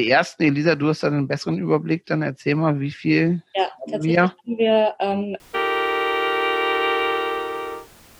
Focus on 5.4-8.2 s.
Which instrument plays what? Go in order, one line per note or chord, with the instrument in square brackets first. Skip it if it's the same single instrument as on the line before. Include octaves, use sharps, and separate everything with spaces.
[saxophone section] D#4 F4 G4 A4 A#4